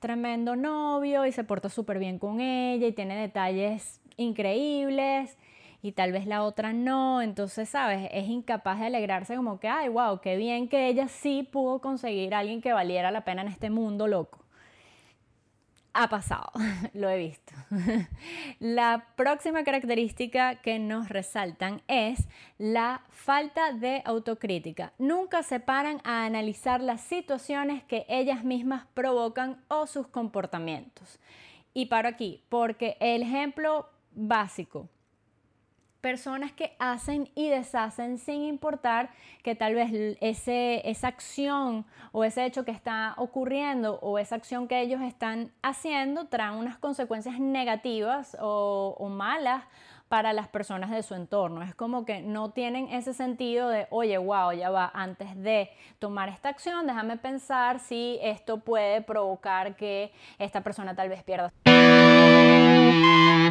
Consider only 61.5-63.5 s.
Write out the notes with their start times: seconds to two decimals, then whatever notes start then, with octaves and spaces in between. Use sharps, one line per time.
61.67 E3 B3 D5
63.03 C6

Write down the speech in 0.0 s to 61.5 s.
tremendo novio y se porta súper bien con ella y tiene detalles increíbles y tal vez la otra no, entonces, ¿sabes? Es incapaz de alegrarse como que, ay, wow, qué bien que ella sí pudo conseguir a alguien que valiera la pena en este mundo loco ha pasado, lo he visto. La próxima característica que nos resaltan es la falta de autocrítica. Nunca se paran a analizar las situaciones que ellas mismas provocan o sus comportamientos. Y paro aquí, porque el ejemplo básico personas que hacen y deshacen sin importar que tal vez ese, esa acción o ese hecho que está ocurriendo o esa acción que ellos están haciendo trae unas consecuencias negativas o malas para las personas de su entorno. Es como que no tienen ese sentido de, oye, wow, ya va, antes de tomar esta acción, déjame pensar si esto puede provocar que esta persona tal vez pierda